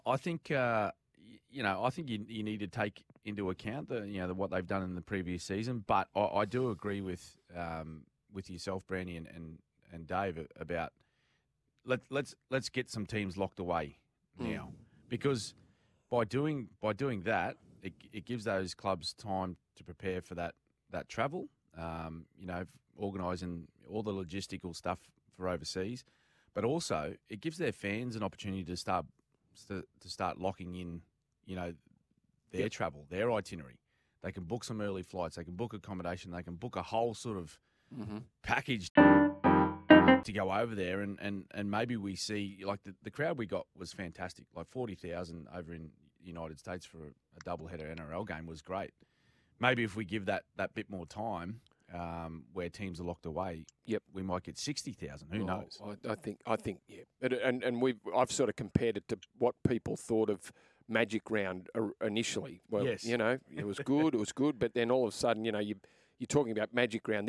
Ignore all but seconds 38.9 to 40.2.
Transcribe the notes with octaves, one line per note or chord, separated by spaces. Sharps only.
F2 D#3 G3 D4
F2 D#3 G3
F2 D#3 G3 D#4
C4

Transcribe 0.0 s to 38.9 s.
I think. Uh, you know, I think you, you need to take into account the you know the, what they've done in the previous season. But I, I do agree with um, with yourself, Brandy, and, and, and Dave about let let's let's get some teams locked away mm. now because by doing by doing that, it, it gives those clubs time to prepare for that that travel. Um, you know, organising all the logistical stuff for overseas, but also it gives their fans an opportunity to start to, to start locking in you know, their yep. travel, their itinerary. They can book some early flights. They can book accommodation. They can book a whole sort of mm-hmm. package